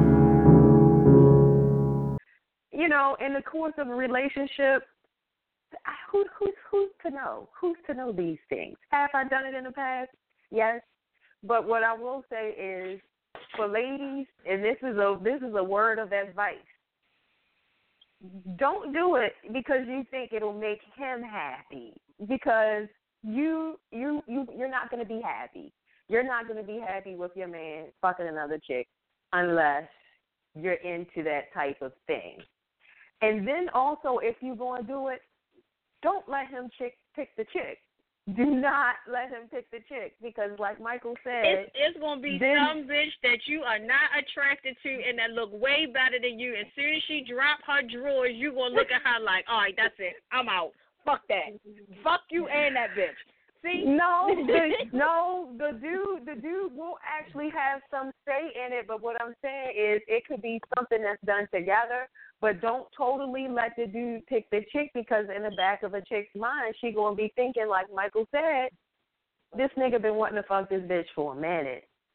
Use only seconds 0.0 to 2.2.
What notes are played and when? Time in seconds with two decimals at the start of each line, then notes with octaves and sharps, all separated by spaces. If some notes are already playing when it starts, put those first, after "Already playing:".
Already playing: D2 C#3 E3
0.44 D2 C#3 E3
1.05 C#2 C#3 F3